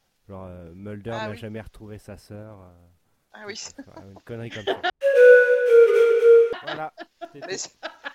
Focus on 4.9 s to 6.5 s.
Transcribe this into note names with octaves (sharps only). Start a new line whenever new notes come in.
C#5
B4
A#4
G#4
A#4
A#4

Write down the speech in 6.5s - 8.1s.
Voilà. Mais,